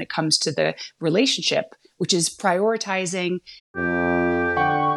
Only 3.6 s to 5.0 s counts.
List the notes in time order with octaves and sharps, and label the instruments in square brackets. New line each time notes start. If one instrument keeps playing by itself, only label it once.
[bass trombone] F2 [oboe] G4
[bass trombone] D3 [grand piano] F#5 G5 [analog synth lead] C#6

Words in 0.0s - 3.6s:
it comes to the relationship, which is prioritizing